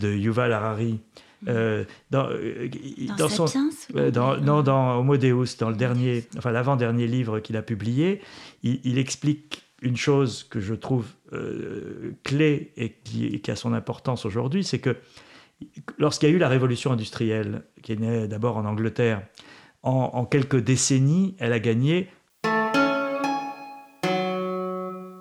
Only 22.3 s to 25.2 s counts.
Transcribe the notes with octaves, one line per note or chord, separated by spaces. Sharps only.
A3
C#4
G#5
F#3